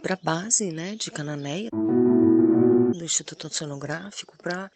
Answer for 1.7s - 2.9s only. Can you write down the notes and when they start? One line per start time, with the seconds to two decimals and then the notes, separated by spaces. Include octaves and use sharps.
1.72 A2
1.89 B2
2.05 A2
2.21 A2
2.38 A#2
2.50 A#2
2.54 B2
2.70 A#2